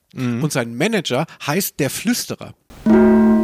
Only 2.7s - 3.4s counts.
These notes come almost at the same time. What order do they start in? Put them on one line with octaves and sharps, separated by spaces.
A3 E4 F#4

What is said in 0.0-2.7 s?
Mhm. Und sein Manager heißt der Flüsterer.